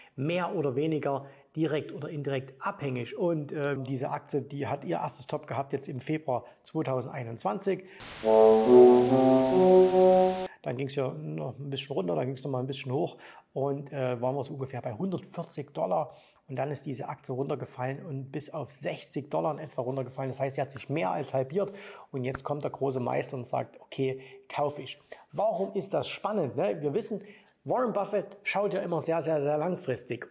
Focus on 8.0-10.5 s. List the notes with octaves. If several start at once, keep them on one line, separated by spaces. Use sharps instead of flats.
A2
B2
C3
F#3
F#3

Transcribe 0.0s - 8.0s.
mehr oder weniger direkt oder indirekt abhängig. Und äh, diese Aktie, die hat ihr erstes Top gehabt jetzt im Februar 2021.